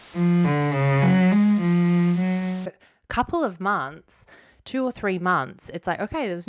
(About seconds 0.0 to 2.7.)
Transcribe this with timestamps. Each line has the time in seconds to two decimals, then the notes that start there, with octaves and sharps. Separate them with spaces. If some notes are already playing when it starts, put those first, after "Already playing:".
0.15 F3
0.45 D3
0.74 C#3
1.02 F#3
1.32 G#3
1.61 F3
2.19 F#3